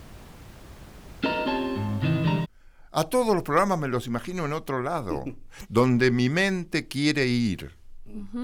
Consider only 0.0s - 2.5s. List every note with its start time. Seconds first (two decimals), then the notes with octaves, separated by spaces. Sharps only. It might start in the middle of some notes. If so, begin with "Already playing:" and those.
1.24 C#4 F4 A4 B4 D#5 A#5
1.46 C4 F4 G4 C#5 A5
1.76 G#2
2.02 C3 D#3 E3 D#4
2.24 D3 E3 G3 G#3 A#5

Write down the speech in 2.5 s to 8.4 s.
A todos los programas me los imagino en otro lado, donde mi mente quiere ir.